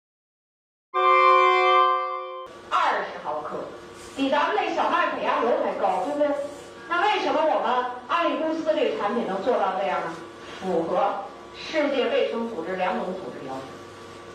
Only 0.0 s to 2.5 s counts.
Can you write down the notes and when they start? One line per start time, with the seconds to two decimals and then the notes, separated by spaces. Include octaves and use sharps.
0.95 F#4 C5 C6 D6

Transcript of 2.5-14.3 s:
二十毫克，比咱们那小麦胚芽油还高，对不对？那为什么我们安利公司这个产品能做到这样呢？符合世界卫生组织粮农组织要求。